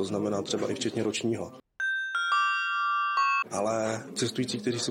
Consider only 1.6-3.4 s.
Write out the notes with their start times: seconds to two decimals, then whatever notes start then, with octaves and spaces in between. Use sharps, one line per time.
1.80 G6
2.15 F6
2.32 D6
3.17 C#6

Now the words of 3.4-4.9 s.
Ale cestující, kteří si